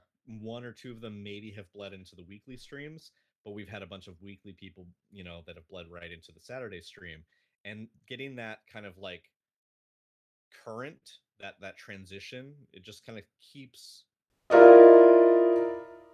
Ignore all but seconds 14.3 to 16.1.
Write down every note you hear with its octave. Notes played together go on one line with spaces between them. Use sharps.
E4 F4 A#4 D5 D#5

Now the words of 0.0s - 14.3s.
one or two of them maybe have bled into the weekly streams. But we've had a bunch of weekly people, you know, that have bled right into the Saturday stream, and getting that kind of like current, that that transition, it just kind of keeps